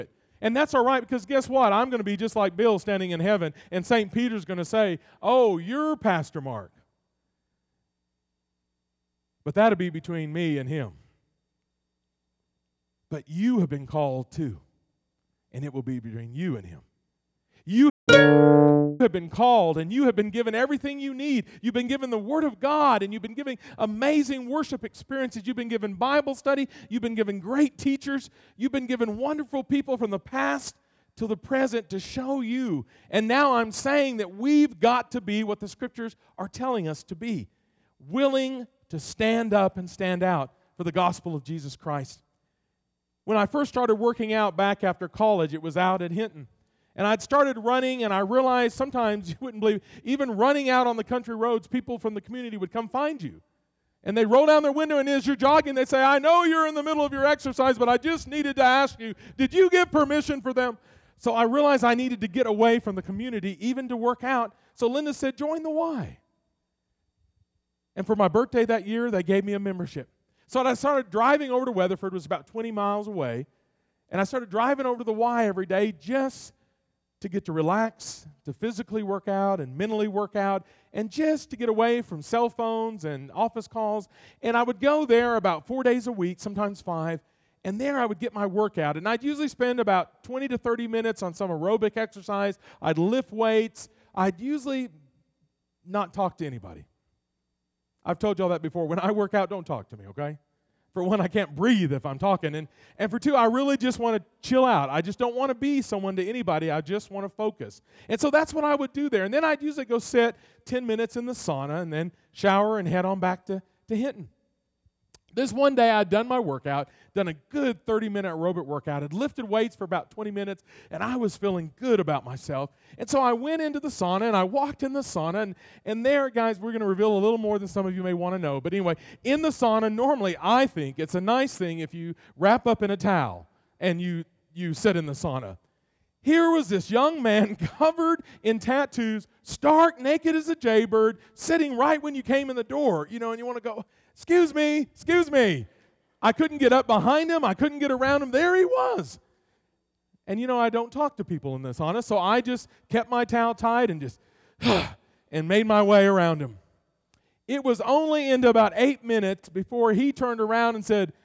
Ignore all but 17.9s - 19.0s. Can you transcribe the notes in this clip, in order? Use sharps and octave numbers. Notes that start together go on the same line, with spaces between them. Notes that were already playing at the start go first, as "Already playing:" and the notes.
D3 A#4 C#5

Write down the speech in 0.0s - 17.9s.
it. And that's all right because guess what? I'm going to be just like Bill standing in heaven, and St. Peter's going to say, Oh, you're Pastor Mark. But that'll be between me and him. But you have been called too, and it will be between you and him. You